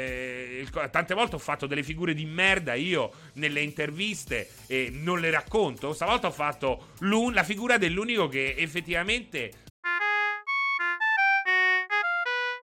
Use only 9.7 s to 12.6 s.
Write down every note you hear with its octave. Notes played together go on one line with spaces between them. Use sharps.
F4
G#4
C#6
F4
A5
G5
F#4
G#4
F5
B4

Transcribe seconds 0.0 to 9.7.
il, Tante volte ho fatto delle figure di merda io nelle interviste e non le racconto. Stavolta ho fatto la figura dell'unico che effettivamente